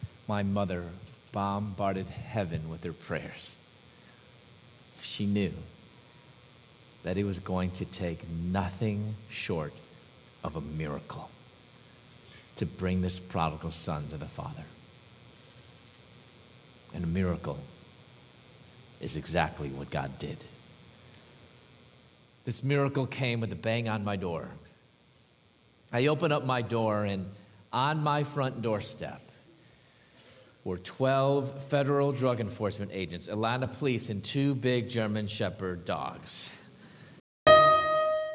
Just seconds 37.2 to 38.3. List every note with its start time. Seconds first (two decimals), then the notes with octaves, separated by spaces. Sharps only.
37.47 D#5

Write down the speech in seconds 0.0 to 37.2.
my mother bombarded heaven with her prayers. She knew that it was going to take nothing short of a miracle to bring this prodigal son to the Father. And a miracle is exactly what God did. This miracle came with a bang on my door. I opened up my door, and on my front doorstep were 12 federal drug enforcement agents, Atlanta police, and two big German Shepherd dogs.